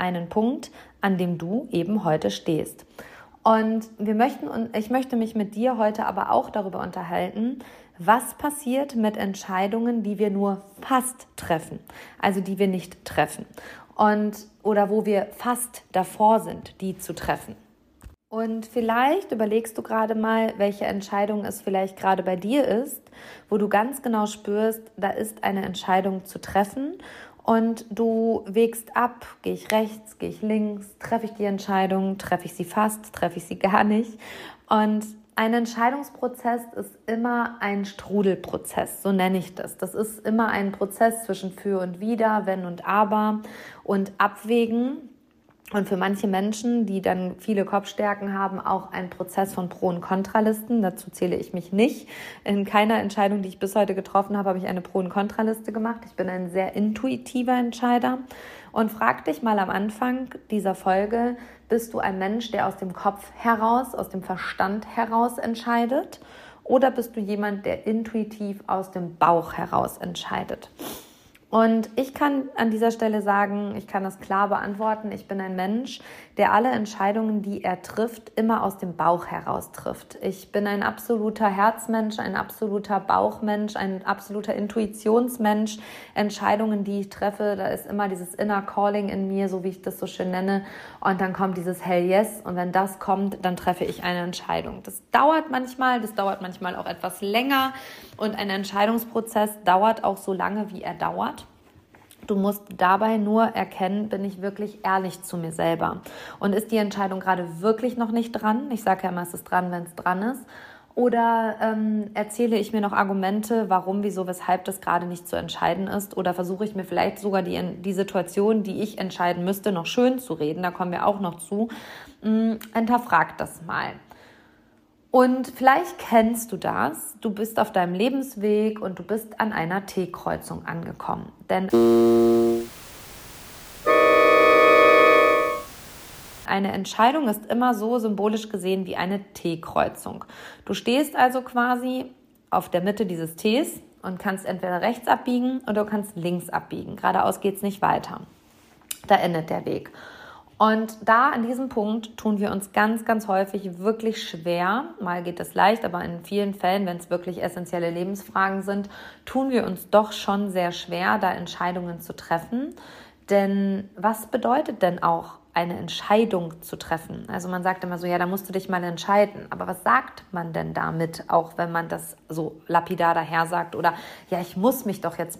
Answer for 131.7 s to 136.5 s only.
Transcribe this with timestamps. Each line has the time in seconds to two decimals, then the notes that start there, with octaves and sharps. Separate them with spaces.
131.73 A#2
133.87 C2 D#4 B4 D5 C#6 D#6